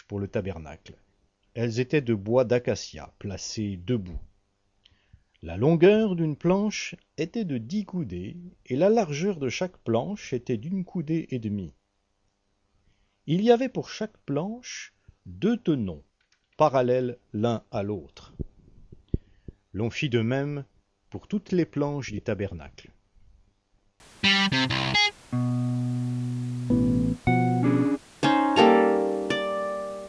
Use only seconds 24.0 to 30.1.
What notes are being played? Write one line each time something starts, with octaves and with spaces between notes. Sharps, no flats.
G3
C3
C2
G#4
B2
A1 E3 B3
B2 F3 F#5
C#4 D4 G#4
C#4 D#4 C5
G3 A#3 A4 A#5
D5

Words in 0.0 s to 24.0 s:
pour le tabernacle elles étaient de bois d'acacia, placées debout. La longueur d'une planche était de dix coudées, et la largeur de chaque planche était d'une coudée et demie. Il y avait pour chaque planche deux tenons, parallèles l'un à l'autre. L'on fit de même pour toutes les planches du tabernacle.